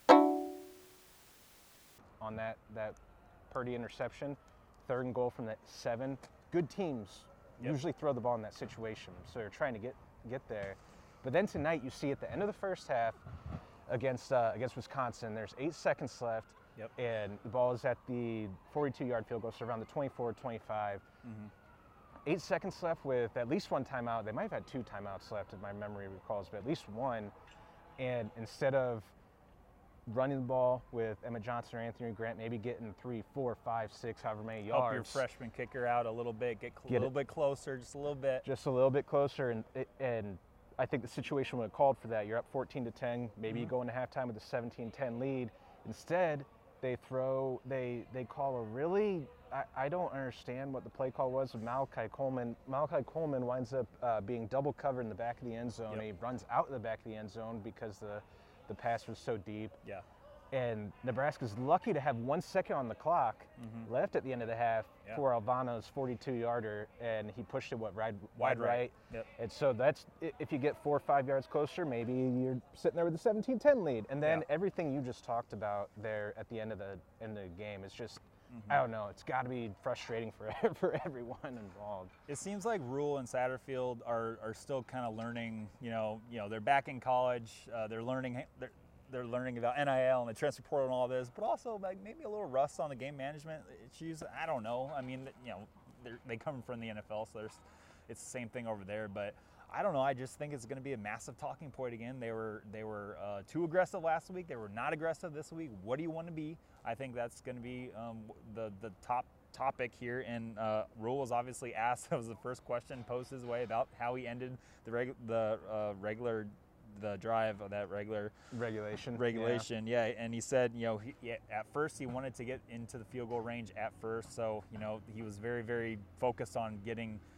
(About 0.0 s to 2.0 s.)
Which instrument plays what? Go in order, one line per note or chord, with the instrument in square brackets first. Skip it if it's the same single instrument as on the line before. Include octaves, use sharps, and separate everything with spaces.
[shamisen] D4 E4 F#4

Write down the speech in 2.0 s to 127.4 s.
on that that Purdy interception, third and goal from that seven, good teams yep. usually throw the ball in that situation, so they're trying to get get there. But then tonight, you see at the end of the first half against uh, against Wisconsin, there's eight seconds left. Yep. And the ball is at the 42 yard field goal, so around the 24 25. Mm-hmm eight seconds left with at least one timeout. They might have had two timeouts left, if my memory recalls, but at least one. And instead of running the ball with Emmett Johnson or Anthony Grant, maybe getting three, four, five, six, however many yards. Help your freshman kicker out a little bit, get, cl- get a little it. bit closer, just a little bit. Just a little bit closer, and and I think the situation would have called for that. You're up 14 to 10. Maybe mm-hmm. you go into halftime with a 17-10 lead. Instead, they throw they they call a really I, I don't understand what the play call was Malachi Coleman. Malachi Coleman winds up uh, being double covered in the back of the end zone. Yep. He runs out of the back of the end zone because the the pass was so deep. Yeah. And Nebraska's lucky to have one second on the clock mm-hmm. left at the end of the half Yeah. for Alvano's 42-yarder, and he pushed it what wide Wide right. right. Yep. And so that's if you get four or five yards closer, maybe you're sitting there with a 17-10 lead. And then Yeah. everything you just talked about there at the end of the end of the game is just Mm-hmm. I don't know. It's got to be frustrating for for everyone involved. It seems like Rhule and Satterfield are, are still kind of learning. You know, you know, they're back in college. Uh, they're learning. They're, they're learning about NIL and the transfer portal and all this, but also like maybe a little rust on the game management issues. I don't know. I mean, you know, they come from the NFL, so there's it's the same thing over there, but. I don't know. I just think it's going to be a massive talking point again. They were they were uh, too aggressive last week. They were not aggressive this week. What do you want to be? I think that's going to be um, the the top topic here. And uh, Rhule was obviously asked. That was the first question posed his way about how he ended the the uh, regular the drive of that regular regulation regulation yeah. yeah. and he said you know he, at first he wanted to get into the field goal range at first so you know he was very very focused on getting